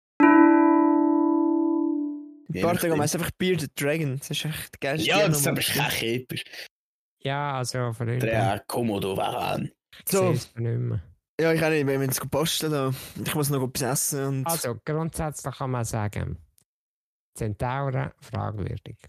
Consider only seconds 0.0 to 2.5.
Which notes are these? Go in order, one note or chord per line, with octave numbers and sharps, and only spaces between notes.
D4 E4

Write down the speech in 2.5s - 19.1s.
je Bartag nachdem. heisst einfach Bearded Dragon. Das ist echt geilste Ja, das ist aber echt episch. Ja, also von her. Der Komodo Varan. Ich So. sehe es nicht mehr. Ja, ich kann nicht, wir müssen posten da. Ich muss noch etwas essen und... Also, grundsätzlich kann man sagen, Zentauren fragwürdig.